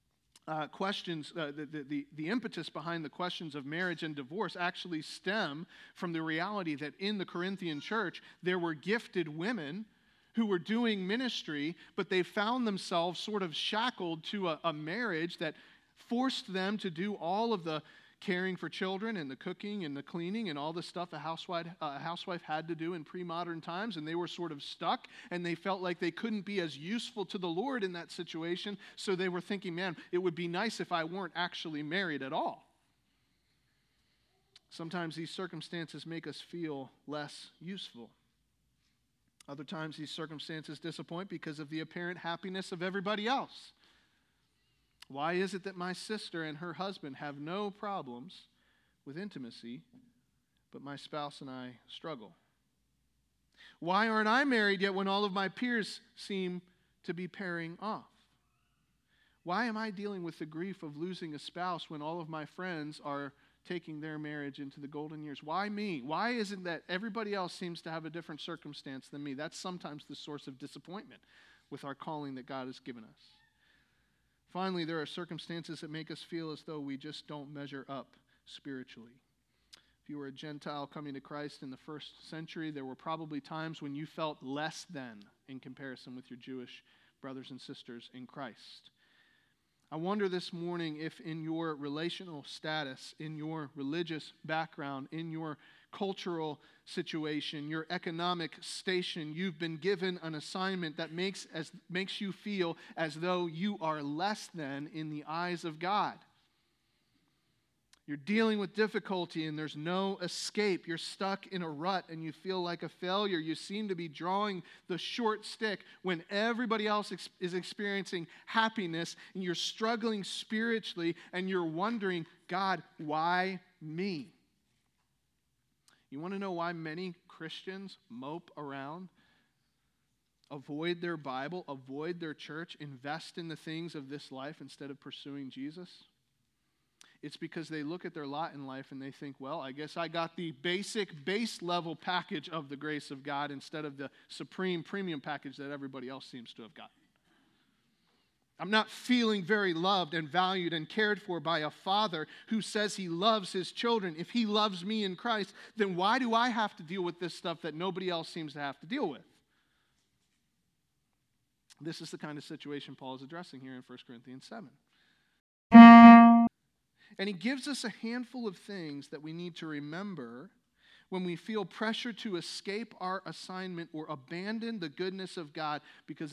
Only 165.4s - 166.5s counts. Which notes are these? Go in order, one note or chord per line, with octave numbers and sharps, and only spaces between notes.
A#3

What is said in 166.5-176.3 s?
And he gives us a handful of things that we need to remember when we feel pressure to escape our assignment or abandon the goodness of God because